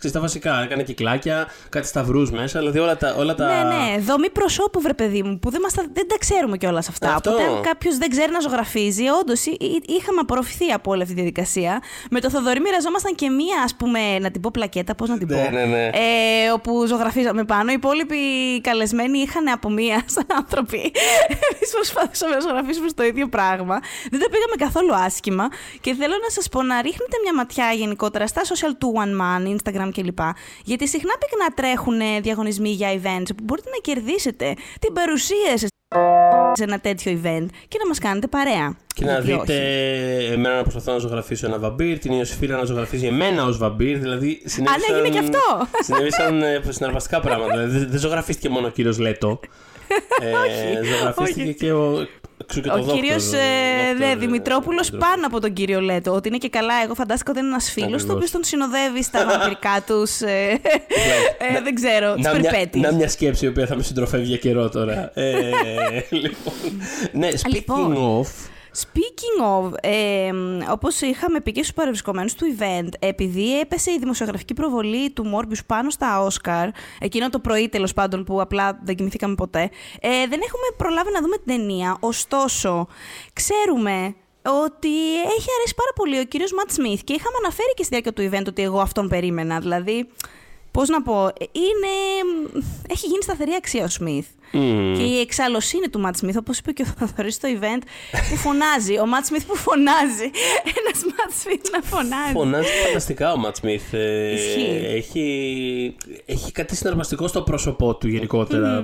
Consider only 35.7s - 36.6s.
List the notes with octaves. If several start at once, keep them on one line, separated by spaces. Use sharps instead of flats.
F3 E5
B3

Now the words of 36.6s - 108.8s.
σε ένα τέτοιο event και να μας κάνετε παρέα. Και να Γιατί δείτε όχι. εμένα να προσπαθώ να ζωγραφίσω ένα βαμπύρ, την Ιωσήφίνα να ζωγραφίζει εμένα ως βαμπύρ. Δηλαδή συνέβησαν. έγινε και αυτό. Συνέβησαν ε, συναρπαστικά πράγματα. Δηλαδή, δεν ζωγραφίστηκε μόνο ο κύριος Λέτο. ε, ζωγραφίστηκε όχι. και ο. Εξού και το Ο δόκτωρ, κύριος ο δόκτωρ, ε, Δημητρόπουλος Δημητρόπουλος. πάνω από τον κύριο Λέτο. Ότι είναι και καλά. Εγώ φαντάστηκα ότι είναι ένας φίλος, Ακριβώς. το οποίος τον συνοδεύει στα βαμπυρικά τους. Ε, ε, δεν ξέρω, τι Να μια, περιπέτειες. να μια σκέψη η οποία θα με συντροφεύει για καιρό τώρα. ε, λοιπόν, ναι, speaking Λοιπόν. of. Speaking of, ε, όπως είχαμε πει και στους παρευρισκομένους του event, επειδή έπεσε η δημοσιογραφική προβολή του Morbius πάνω στα Oscar, εκείνο το πρωί τέλος πάντων που απλά δεν κοιμηθήκαμε ποτέ, ε, δεν έχουμε προλάβει να δούμε την ταινία. Ωστόσο, ξέρουμε ότι έχει αρέσει πάρα πολύ ο κύριος Ματ Σμιθ και είχαμε αναφέρει και στη διάρκεια του event ότι εγώ αυτόν περίμενα. Δηλαδή, πώς να πω, είναι... έχει γίνει σταθερή αξία ο Σμιθ. Μμμ. Και η εξαλλοσύνη του Ματ Σμιθ, όπως είπε και ο Θοδωρής στο event, που φωνάζει. Ο Ματ Σμιθ που φωνάζει. Ένας Ματ Σμιθ να φωνάζει. Φωνάζει φανταστικά ο Ματ Σμιθ. Ε, Ισχύει. έχει, έχει κάτι συναρπαστικό στο πρόσωπό του γενικότερα.